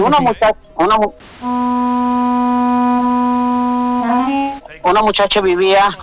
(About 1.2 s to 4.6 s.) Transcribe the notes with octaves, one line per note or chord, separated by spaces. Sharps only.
B3
B3
A#3
B3
C4
C#4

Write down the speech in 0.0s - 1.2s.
y una sí. muchacha, una,